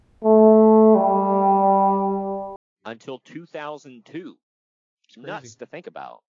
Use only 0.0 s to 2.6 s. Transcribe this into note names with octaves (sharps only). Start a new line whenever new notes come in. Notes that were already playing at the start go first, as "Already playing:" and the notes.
A3
G3